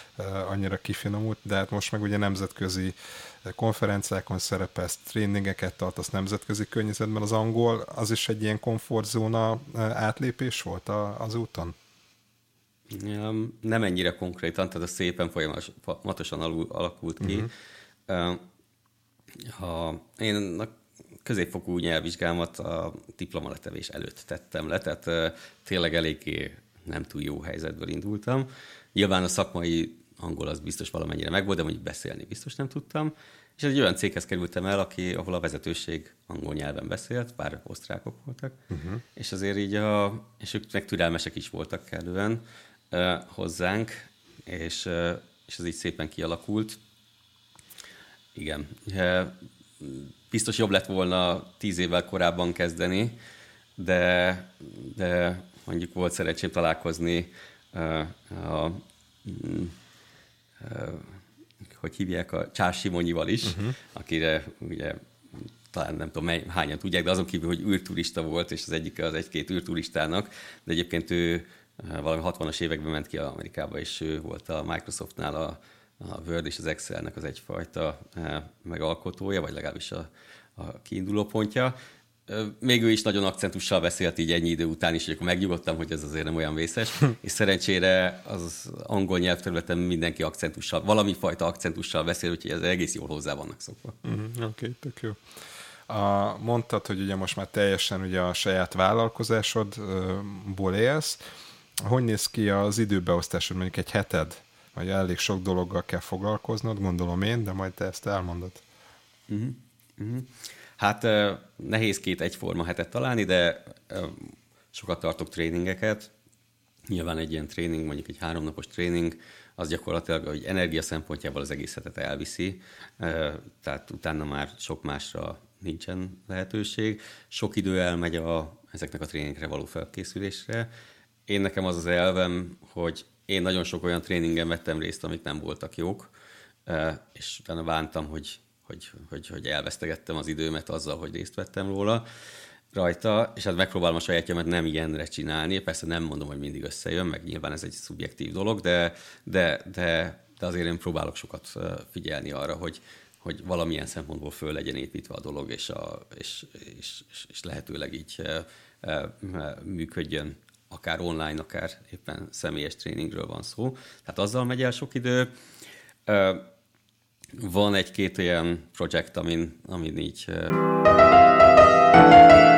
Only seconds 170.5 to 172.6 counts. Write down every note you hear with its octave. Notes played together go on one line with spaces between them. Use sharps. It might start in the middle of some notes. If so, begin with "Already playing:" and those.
Already playing: E3 G3 C4
D#5
E5
F5
E5
D#5
E3 A3 D4 F#5
F5
E5